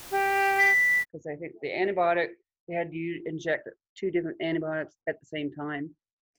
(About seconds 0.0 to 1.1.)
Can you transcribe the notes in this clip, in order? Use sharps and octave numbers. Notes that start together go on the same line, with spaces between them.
G4
B6